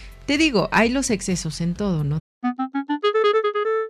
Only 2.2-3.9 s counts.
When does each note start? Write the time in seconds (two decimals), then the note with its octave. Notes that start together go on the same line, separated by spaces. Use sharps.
2.44 B3
2.59 C4
2.74 C#4
2.89 D4
3.04 G#4
3.14 A4
3.24 G#4
3.33 A4
3.44 G#4
3.55 G#4
3.65 A4